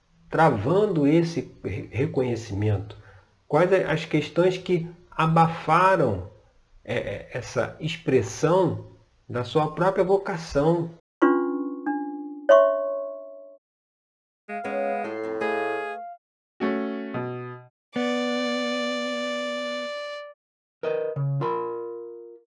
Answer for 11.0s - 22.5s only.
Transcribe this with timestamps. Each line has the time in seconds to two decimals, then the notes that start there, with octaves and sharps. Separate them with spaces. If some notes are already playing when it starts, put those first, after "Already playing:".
11.22 C#4 D4 F4 B4 C6 C#6
11.87 D4
12.49 C#5 E5 C6 C#6
14.49 G#3 F5
14.64 G#3 B3 C#4 B4 C#5
15.04 A2 F4 F#4 A4 C7
15.23 F2 C4
15.41 A3 G#4 B4 D#5 F5
16.60 A3 C#4 F#4
17.14 B2
17.96 B3 D5
20.83 A#4 B4 D#5
21.16 C#3
21.41 F4 A#4 B5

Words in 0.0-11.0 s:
travando esse reconhecimento, quais as questões que abafaram é, é, essa expressão da sua própria vocação,